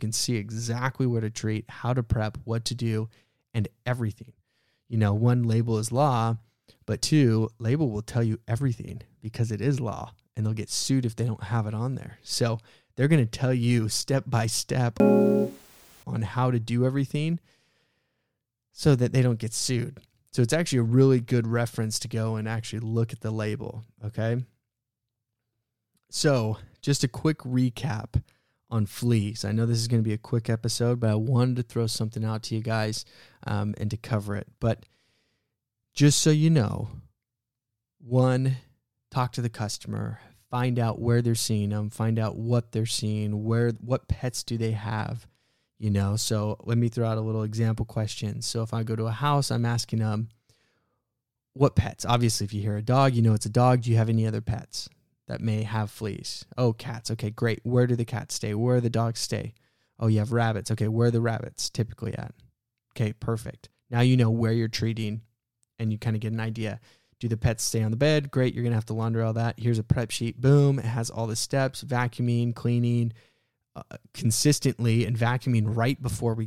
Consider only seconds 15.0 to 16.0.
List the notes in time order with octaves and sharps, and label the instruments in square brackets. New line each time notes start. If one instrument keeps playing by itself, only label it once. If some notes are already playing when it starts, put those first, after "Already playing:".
Already playing: [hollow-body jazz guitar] B2 G#3 C#4 F#4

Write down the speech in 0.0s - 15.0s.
can see exactly where to treat, how to prep, what to do, and everything. You know, one label is law, but two, label will tell you everything because it is law and they'll get sued if they don't have it on there. So they're going to tell you step by step